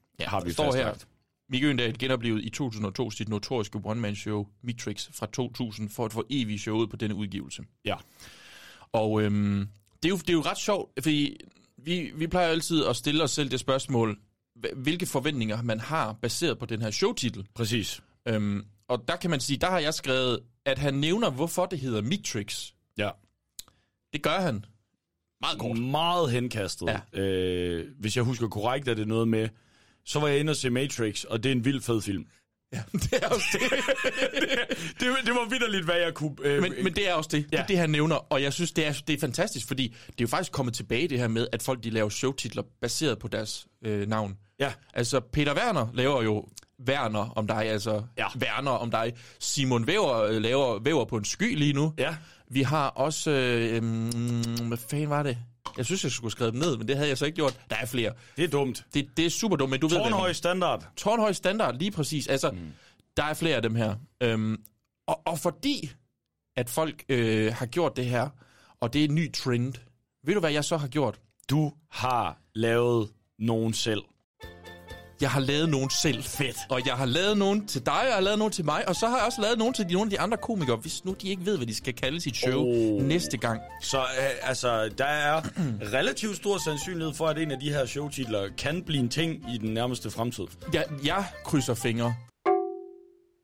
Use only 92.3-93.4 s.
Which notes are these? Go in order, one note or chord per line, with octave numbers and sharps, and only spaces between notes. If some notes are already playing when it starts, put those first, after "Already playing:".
F4 G4 F#5